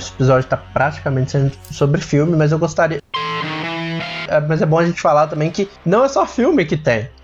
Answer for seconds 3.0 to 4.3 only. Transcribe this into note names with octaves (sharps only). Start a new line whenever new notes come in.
A4 C6
D3 D#3
E3
E3 F5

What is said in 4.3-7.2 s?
é, Mas é bom a gente falar também que não é só filme que tem.